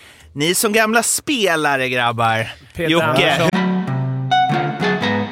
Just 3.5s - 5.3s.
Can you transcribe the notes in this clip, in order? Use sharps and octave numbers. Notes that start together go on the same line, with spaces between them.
F#3 A3 A#5 B5
C3
F#5
D3 A3 F4
E2 F#3 G#4 A5
G#2 B3 A#5